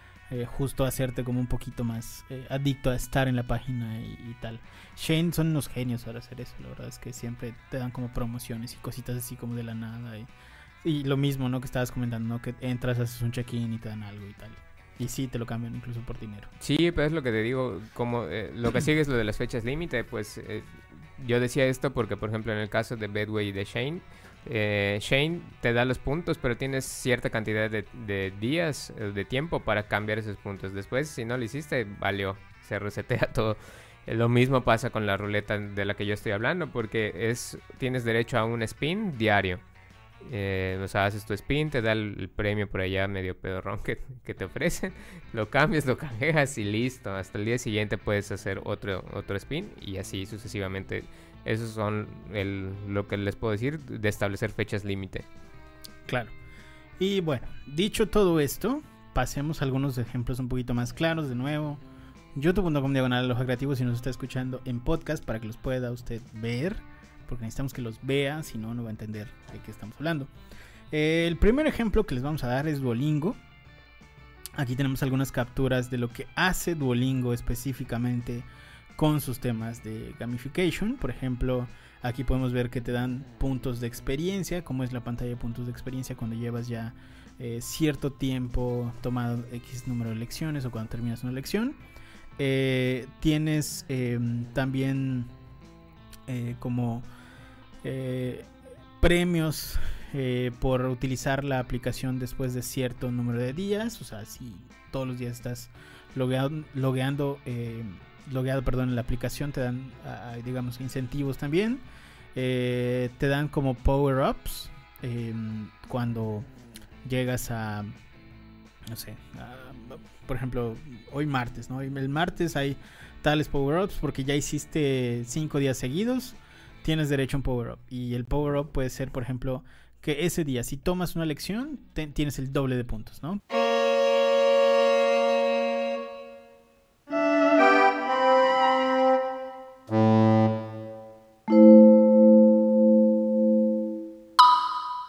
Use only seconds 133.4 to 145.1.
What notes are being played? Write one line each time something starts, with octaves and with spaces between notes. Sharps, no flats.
A#3 C#5
D4 E5
B3 G4 G5
C4 B5
A2
A3 E4 C5
B5 D#6